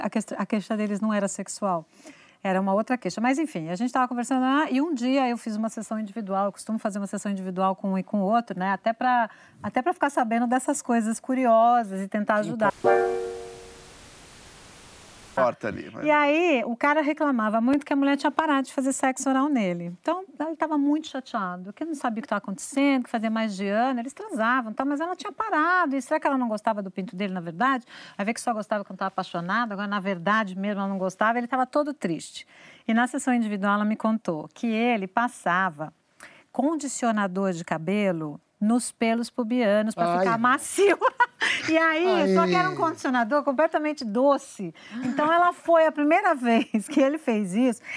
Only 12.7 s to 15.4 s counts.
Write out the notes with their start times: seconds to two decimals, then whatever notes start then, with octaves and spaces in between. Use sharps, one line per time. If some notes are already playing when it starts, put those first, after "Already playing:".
12.84 F#4 A#4 D5 F5 G5